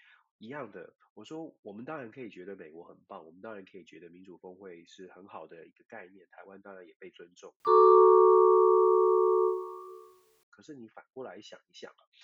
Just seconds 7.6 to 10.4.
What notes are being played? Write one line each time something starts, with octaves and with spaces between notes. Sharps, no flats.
F#4 A4 A#5 C#6 D6